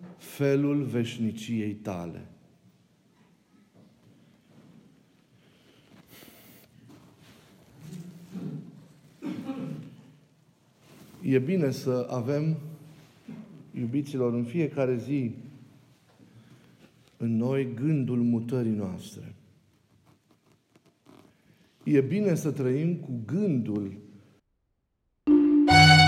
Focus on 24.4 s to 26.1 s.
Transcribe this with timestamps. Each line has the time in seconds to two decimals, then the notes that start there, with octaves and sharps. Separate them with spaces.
25.27 D4 F4
25.70 F#2 D#3 F#5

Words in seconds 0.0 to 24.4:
felul veșniciei tale. E bine să avem, iubiților, în fiecare zi în noi gândul mutării noastre. E bine să trăim cu gândul